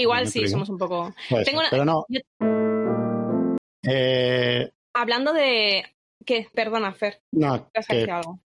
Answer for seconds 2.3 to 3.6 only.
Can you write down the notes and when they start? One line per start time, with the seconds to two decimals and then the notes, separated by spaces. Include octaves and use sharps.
2.41 A2 A3 D#4 A4
2.85 A#2 G3 A#3 D#4 G4
3.29 F3 A3 C4